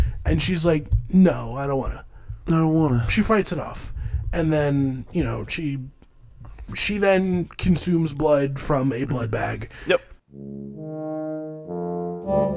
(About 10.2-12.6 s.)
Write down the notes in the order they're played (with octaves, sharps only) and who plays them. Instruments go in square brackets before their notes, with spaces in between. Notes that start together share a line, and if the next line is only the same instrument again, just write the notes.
[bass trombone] C#2
D#3
F2
[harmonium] D2 G3 [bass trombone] G#2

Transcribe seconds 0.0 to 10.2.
And she's like, no, I don't want to. I don't wanna She fights it off. And then, you know, she. She then consumes blood from a blood bag yep